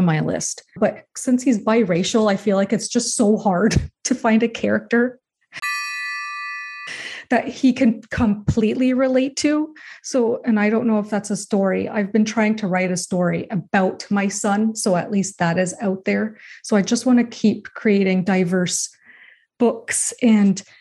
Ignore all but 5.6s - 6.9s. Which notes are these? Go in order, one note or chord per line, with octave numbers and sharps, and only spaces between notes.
D6 A6 B6 D#7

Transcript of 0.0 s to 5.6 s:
my list. But since he's biracial, I feel like it's just so hard to find a character